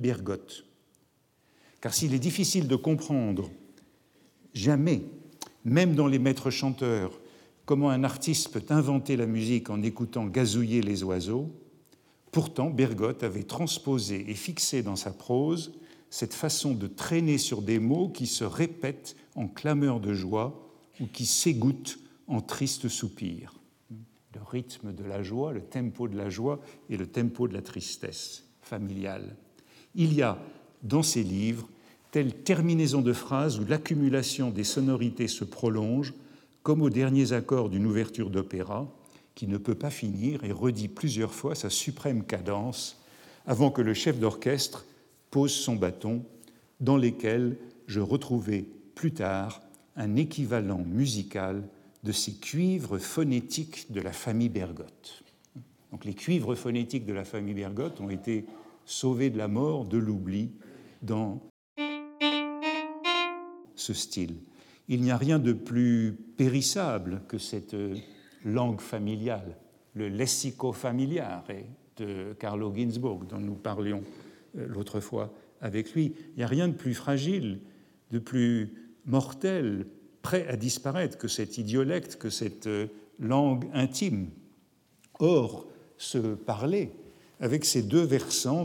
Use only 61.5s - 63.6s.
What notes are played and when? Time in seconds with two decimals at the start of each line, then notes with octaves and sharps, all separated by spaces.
61.78 D4
62.21 D4
62.63 D#4
63.05 F4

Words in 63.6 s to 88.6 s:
ce style. Il n'y a rien de plus périssable que cette langue familiale, le lessico familiare de Carlo Ginzburg, dont nous parlions euh, l'autre fois avec lui. Il n'y a rien de plus fragile, de plus mortel, prêt à disparaître que cet idiolecte, que cette euh, langue intime. Or, se parler avec ces deux versants